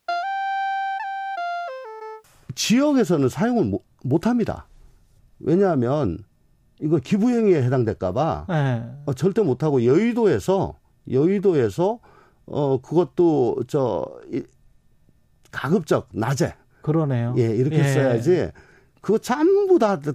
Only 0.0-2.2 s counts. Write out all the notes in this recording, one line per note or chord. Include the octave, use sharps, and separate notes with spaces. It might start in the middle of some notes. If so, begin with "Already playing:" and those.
F5
G5
A5
G5
F5
C5
A4
A4